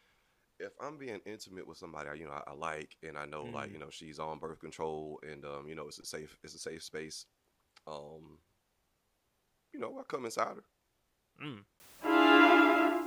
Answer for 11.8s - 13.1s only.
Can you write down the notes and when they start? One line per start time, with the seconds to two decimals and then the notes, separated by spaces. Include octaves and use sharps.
12.03 D4 E4 F4 G#4 E5 F5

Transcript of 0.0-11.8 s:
if I'm being intimate with somebody, I- you know, I, I like, and I know, like, Mm. you know, she's on birth control, and um, you know, it's a safe, it's a safe space. Um, you know, I come inside her, Mm.